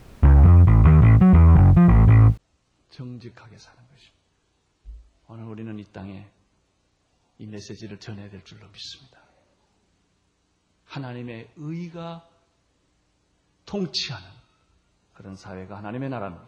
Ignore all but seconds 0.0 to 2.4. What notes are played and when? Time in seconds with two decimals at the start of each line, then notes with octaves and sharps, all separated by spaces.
0.23 C#2
0.43 F2
0.67 A1
0.85 D#2
1.02 A1
1.21 F#3
1.33 E2
1.56 F#1
1.77 F3
1.89 A1
2.08 A1